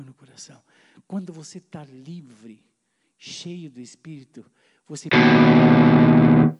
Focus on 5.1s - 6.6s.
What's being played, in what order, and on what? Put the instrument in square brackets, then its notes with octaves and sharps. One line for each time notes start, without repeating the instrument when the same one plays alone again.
[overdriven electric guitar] D#2 B2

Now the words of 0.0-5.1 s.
no coração. Quando você está livre, cheio do Espírito, você